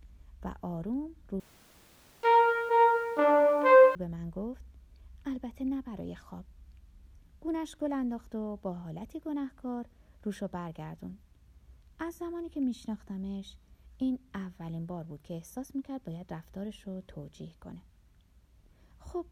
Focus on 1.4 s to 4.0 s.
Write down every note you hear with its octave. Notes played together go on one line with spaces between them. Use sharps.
A#4
A#4
D4
C5